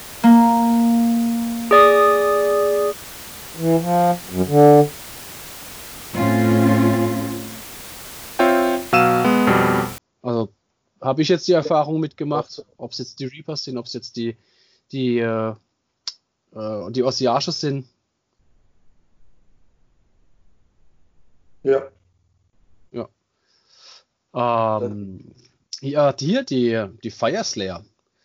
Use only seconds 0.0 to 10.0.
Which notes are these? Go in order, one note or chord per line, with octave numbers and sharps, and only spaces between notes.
A#3
G#4 D5 D#6
E3
F3
F#2
D3
A2 C4 C#4 F4
C4 F4 C#5 E5 G5
B2 F#3 F5 E6 D#7 E7
G#3 B3
F2 B2 G3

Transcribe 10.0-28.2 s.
Also habe ich jetzt die Erfahrung mitgemacht, ob es jetzt die Reapers sind, ob es jetzt die, die, äh, äh, die Ossiages sind. Ja. Ja. Ähm, ja, hier, die, die Fire Slayer.